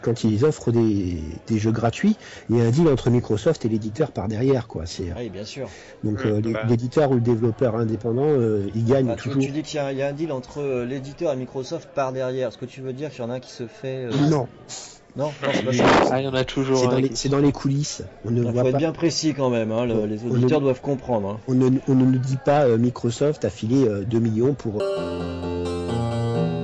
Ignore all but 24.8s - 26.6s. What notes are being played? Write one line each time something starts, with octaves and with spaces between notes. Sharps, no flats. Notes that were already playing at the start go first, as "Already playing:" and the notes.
Already playing: G3 C#4
F2
F2
F2
C4
A#2
A#2
E2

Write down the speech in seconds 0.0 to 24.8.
quand ils offrent des, des jeux gratuits il y a un deal entre Microsoft et l'éditeur par derrière quoi c'est Oui, bien sûr. donc Mm, euh, bah. l'éditeur ou le développeur indépendant, euh, il gagne Ah, tu, toujours. tu dis qu'il y, a un- il y a un deal entre euh, l'éditeur et Microsoft par derrière. Ce que tu veux dire qu'il y en a un qui se fait. euh, Non, Non, non, c'est pas ça. Ah, il y en a toujours c'est un dans, les, qui- c'est dans les coulisses. On ne Il voit faut être pas. bien précis quand même. Hein, le- les auditeurs ne- doivent comprendre. Hein. On ne, on ne nous dit pas euh, Microsoft a filé euh, 2 millions pour,